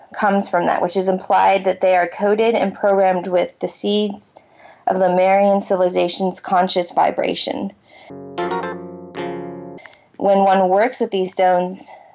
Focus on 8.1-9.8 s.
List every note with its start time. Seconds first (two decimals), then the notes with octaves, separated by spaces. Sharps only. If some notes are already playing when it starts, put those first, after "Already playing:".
Already playing: F#2 C#3
8.38 F#2 F3 F4 A4
8.51 F#4 A#4
8.63 A4 C5
9.15 F#2 C#3 F3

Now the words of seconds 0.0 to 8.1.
comes from that, which is implied that they are coded and programmed with the seeds of Lemurian civilization's conscious vibration.